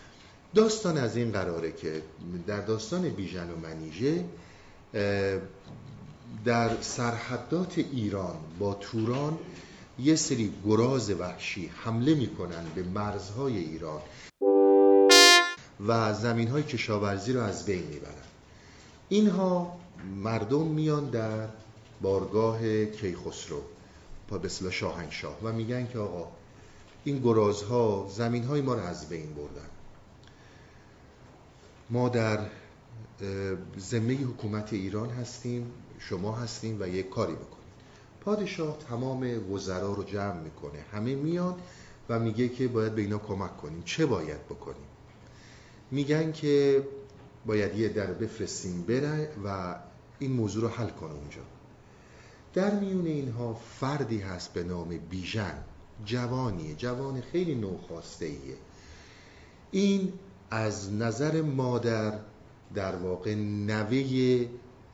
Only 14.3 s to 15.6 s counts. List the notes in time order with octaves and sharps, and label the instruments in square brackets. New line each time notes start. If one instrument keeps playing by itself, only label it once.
[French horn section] D4 G4 B4
[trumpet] F4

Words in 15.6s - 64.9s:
و زمین های کشاورزی رو از بین می‌برن. اینها مردم میان در بارگاه کیخسرو پا به شاهنشاه و میگن که آقا این گرازها زمین های ما رو از بین بردن. ما در ذمه حکومت ایران هستیم شما هستیم و یک کاری بکنیم. پادشاه تمام وزرا رو جمع می‌کنه همه میاد و میگه که باید به اینا کمک کنیم. چه باید بکنیم؟ میگن که باید یه در بفرستیم بره و این موضوع رو حل کنه اونجا. در میون اینها فردی هست به نام بیژن. جوانیه جوان خیلی نوخواسته ایه این از نظر مادر در واقع نوه